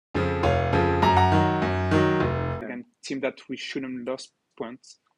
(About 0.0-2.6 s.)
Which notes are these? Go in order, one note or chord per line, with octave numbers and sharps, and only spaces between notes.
F2 C#3 F3
F1 C#5 F5
F2 C#3 F3
F#2 A#5
F#5 A#5
D#3 F#3
F#2
D#3 F#3
F1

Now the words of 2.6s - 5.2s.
against team that we shouldn't lost points,